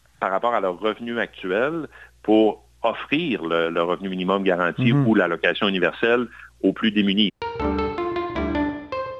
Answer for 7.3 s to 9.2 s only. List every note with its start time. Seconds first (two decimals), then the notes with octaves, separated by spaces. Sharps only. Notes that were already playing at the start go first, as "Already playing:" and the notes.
7.42 A#4
7.60 D2 D3 G3 A4
7.79 A4
7.98 F4
8.16 F4
8.35 D2 D3 G3 E4
8.55 D4
8.92 C5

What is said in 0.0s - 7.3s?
par rapport à leur revenu actuel pour offrir le, le revenu minimum garanti Mhm. ou l'allocation universelle aux plus démunis.